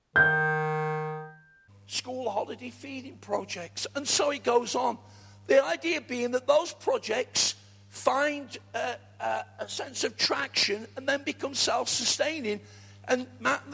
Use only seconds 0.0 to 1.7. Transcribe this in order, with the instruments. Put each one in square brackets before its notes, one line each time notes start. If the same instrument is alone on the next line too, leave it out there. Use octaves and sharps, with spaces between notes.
[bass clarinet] D#3 [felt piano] G6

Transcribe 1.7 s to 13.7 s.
school holiday feeding projects. And so it goes on. The idea being that those projects find a, a, a sense of traction and then become self sustaining. And Matt and